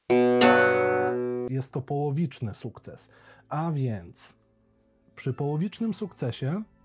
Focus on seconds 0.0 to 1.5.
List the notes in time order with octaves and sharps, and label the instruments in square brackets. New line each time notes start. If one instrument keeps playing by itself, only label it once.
[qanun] B2
[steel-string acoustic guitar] G2 F#3 B3